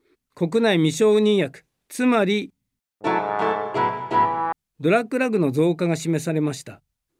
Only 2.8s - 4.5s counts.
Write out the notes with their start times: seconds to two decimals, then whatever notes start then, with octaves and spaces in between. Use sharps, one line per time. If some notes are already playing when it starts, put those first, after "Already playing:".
3.03 G#2 F#3 A3 E4 A4
3.39 F#3 A3 E4 A4
3.74 A2 F#3 B3 E4 G#4
4.10 A2 E3 F#3 B3 E4 G#4